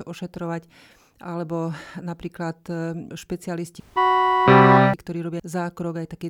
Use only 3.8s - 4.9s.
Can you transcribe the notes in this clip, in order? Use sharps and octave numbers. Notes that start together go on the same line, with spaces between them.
F#4 B5
C3 G3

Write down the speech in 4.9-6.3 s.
ktorí robia zákrok, aj taký